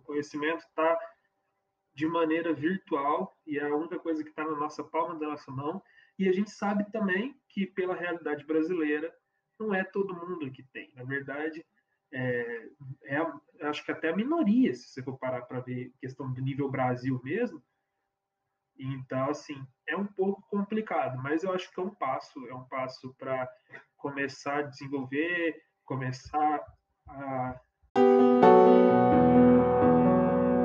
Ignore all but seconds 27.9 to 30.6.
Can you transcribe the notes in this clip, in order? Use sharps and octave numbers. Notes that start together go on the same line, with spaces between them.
B3 G4
B3
F#3 F#4 A4
B3
B2
E2
B3
B3
E2
F#3
B3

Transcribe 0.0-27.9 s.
conhecimento está de maneira virtual e é a única coisa que está na nossa palma da nossa mão. E a gente sabe também que, pela realidade brasileira, não é todo mundo que tem. Na verdade, é, é acho que até a minoria, se você for parar para ver questão do nível Brasil mesmo, então, assim, é um pouco complicado, mas eu acho que é um passo, é um passo para começar a desenvolver, começar a,